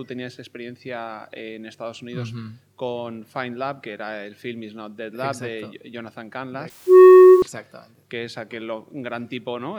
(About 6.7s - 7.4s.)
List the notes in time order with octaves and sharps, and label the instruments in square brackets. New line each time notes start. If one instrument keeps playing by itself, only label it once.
[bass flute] F#4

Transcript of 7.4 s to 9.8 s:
Exactamente. Que es aquel gran tipo, ¿no?